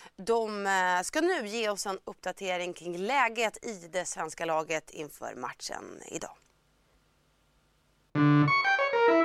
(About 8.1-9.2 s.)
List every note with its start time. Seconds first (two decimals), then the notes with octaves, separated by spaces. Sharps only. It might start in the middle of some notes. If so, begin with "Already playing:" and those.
8.15 D3
8.48 C#6
8.65 G5
8.79 C#5
8.93 A#4
9.08 E4